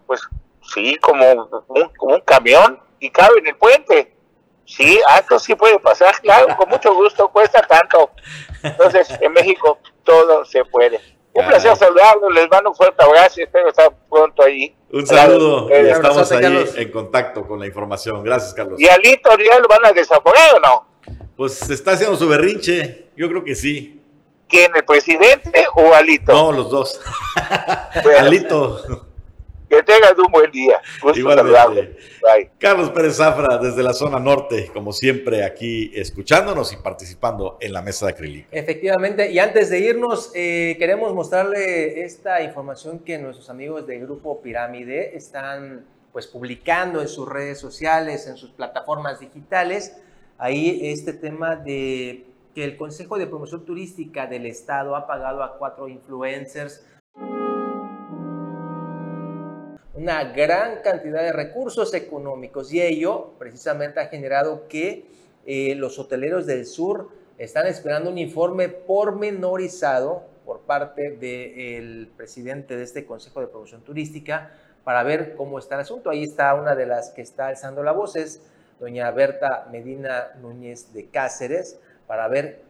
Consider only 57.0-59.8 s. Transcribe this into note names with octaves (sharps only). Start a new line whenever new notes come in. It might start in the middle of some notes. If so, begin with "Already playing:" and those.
G3 G#3 A#3 C4 D4 G#4
E3 F3 G3 B3 D4 D#4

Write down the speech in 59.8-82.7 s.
una gran cantidad de recursos económicos y ello precisamente ha generado que eh, los hoteleros del sur están esperando un informe pormenorizado por parte del presidente de este Consejo de Promoción Turística para ver cómo está el asunto. Ahí está una de las que está alzando la voz, es doña Berta Medina Núñez de Cáceres, para ver